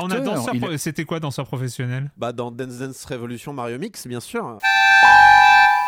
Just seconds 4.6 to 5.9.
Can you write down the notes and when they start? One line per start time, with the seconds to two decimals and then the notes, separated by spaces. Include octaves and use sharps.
4.63 G5 A5
5.03 G#5 B5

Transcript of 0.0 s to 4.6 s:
Ah, on a danseur. C'était quoi danseur professionnel? Bah dans Dance Dance Revolution Mario Mix, bien sûr.